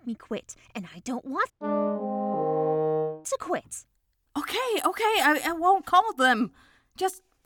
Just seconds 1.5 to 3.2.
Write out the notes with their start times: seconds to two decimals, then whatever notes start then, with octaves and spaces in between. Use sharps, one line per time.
1.62 G#3 D4
1.98 G#3 C4
2.34 D#3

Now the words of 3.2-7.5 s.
to quit. Okay, okay, I, I won't call them. Just